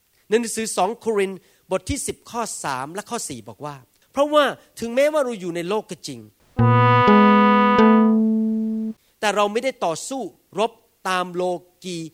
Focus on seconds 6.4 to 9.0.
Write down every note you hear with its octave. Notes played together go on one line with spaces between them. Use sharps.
A#2 B3
G#3
A3